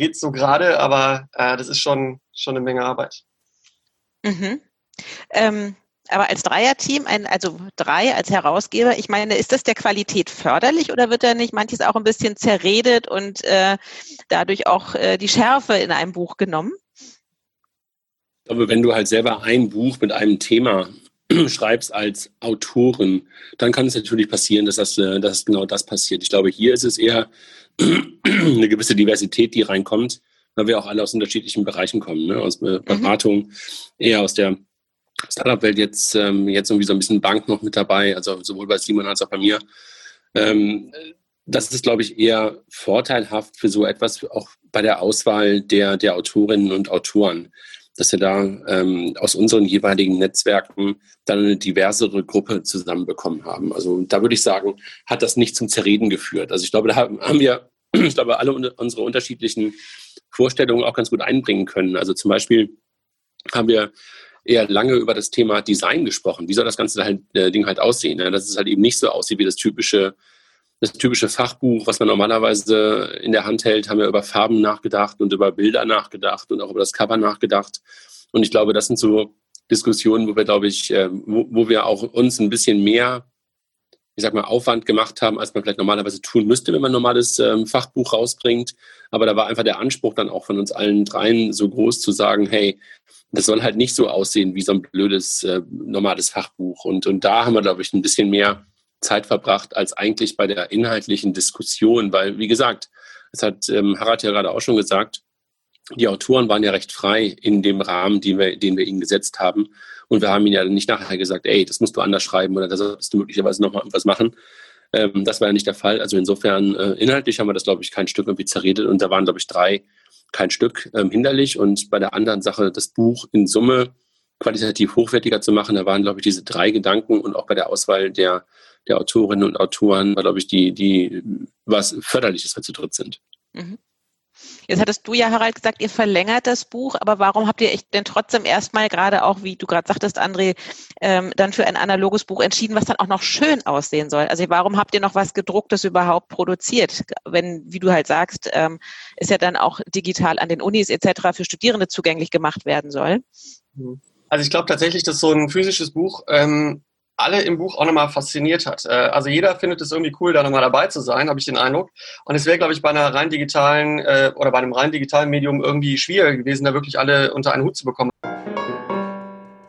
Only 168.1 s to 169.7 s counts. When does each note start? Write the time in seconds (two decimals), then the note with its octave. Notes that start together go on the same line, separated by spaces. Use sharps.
168.24 B1 F5
168.46 G#3
168.57 C#5
168.68 B2
168.89 G3 C#5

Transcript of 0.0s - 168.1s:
geht so gerade, aber äh, das ist schon, schon eine Menge Arbeit. Mhm. Ähm, aber als Dreierteam, ein, also drei als Herausgeber, ich meine, ist das der Qualität förderlich oder wird da nicht manches auch ein bisschen zerredet und äh, dadurch auch äh, die Schärfe in einem Buch genommen? Ich glaube, wenn du halt selber ein Buch mit einem Thema schreibst als Autorin, dann kann es natürlich passieren, dass, das, äh, dass genau das passiert. Ich glaube, hier ist es eher eine gewisse Diversität, die reinkommt, weil wir auch alle aus unterschiedlichen Bereichen kommen, ne? aus mhm. Beratung, mhm. eher aus der Startup-Welt jetzt, ähm, jetzt irgendwie so ein bisschen Bank noch mit dabei, also sowohl bei Simon als auch bei mir. Ähm, das ist, glaube ich, eher vorteilhaft für so etwas, auch bei der Auswahl der, der Autorinnen und Autoren, dass wir da ähm, aus unseren jeweiligen Netzwerken dann eine diversere Gruppe zusammenbekommen haben. Also da würde ich sagen, hat das nicht zum Zerreden geführt. Also ich glaube, da haben wir, ich glaube, alle unsere unterschiedlichen Vorstellungen auch ganz gut einbringen können. Also zum Beispiel haben wir eher lange über das Thema Design gesprochen. Wie soll das ganze halt, äh, Ding halt aussehen? Ne? Dass es halt eben nicht so aussieht wie das typische, das typische Fachbuch, was man normalerweise in der Hand hält, haben wir über Farben nachgedacht und über Bilder nachgedacht und auch über das Cover nachgedacht. Und ich glaube, das sind so Diskussionen, wo wir, glaube ich, äh, wo, wir auch uns ein bisschen mehr ich sag mal, Aufwand gemacht haben, als man vielleicht normalerweise tun müsste, wenn man ein normales ähm, Fachbuch rausbringt. Aber da war einfach der Anspruch dann auch von uns allen dreien so groß zu sagen, hey, das soll halt nicht so aussehen wie so ein blödes, äh, normales Fachbuch. Und, und da haben wir, glaube ich, ein bisschen mehr Zeit verbracht als eigentlich bei der inhaltlichen Diskussion, weil, wie gesagt, es hat ähm, Harald ja gerade auch schon gesagt, die Autoren waren ja recht frei in dem Rahmen, den wir, den wir ihnen gesetzt haben. Und wir haben ihnen ja nicht nachher gesagt, ey, das musst du anders schreiben oder da solltest du möglicherweise nochmal was machen. Ähm, das war ja nicht der Fall. Also insofern, äh, inhaltlich haben wir das, glaube ich, kein Stück irgendwie zerredet. Und da waren, glaube ich, drei kein Stück ähm, hinderlich. Und bei der anderen Sache, das Buch in Summe qualitativ hochwertiger zu machen, da waren, glaube ich, diese drei Gedanken und auch bei der Auswahl der, der Autorinnen und Autoren war, glaube ich, die, die was förderlich ist, weil sie dritt sind. Mhm. Jetzt hattest du ja, Harald, gesagt, ihr verlängert das Buch, aber warum habt ihr euch denn trotzdem erstmal gerade auch, wie du gerade sagtest, André, ähm, dann für ein analoges Buch entschieden, was dann auch noch schön aussehen soll? Also warum habt ihr noch was gedrucktes überhaupt produziert? Wenn, wie du halt sagst, ähm, ist ja dann auch digital an den Unis etc. für Studierende zugänglich gemacht werden soll. Also ich glaube tatsächlich, dass so ein physisches Buch ähm, alle im Buch auch nochmal fasziniert hat. Äh, also jeder findet es irgendwie cool, da nochmal dabei zu sein, habe ich den Eindruck. Und es wäre, glaube ich, bei einer rein digitalen äh, oder bei einem rein digitalen Medium irgendwie schwieriger gewesen, da wirklich alle unter einen Hut zu bekommen.